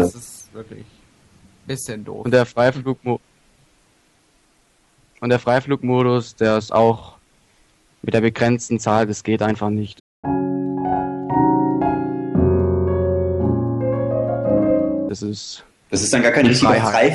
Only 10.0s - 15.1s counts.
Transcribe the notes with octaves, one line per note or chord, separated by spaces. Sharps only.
C#3 F#3 C#4 F5 G#5
G#5
F#5
F5 G#5
C3 D#3 F#3 C#4 F#5 A#5
F5 G#5
F2 C3 F#3 A#3
C#5
A#2 G#3 C#4
C5
C#5
C5 D#5
C#5 F5
F#2 D#3 G#3 C4 D#4 C5 D#5
C#5
C5 D#5
C#5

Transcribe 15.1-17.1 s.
Das ist Das ist dann gar kein richtiger Freiheit.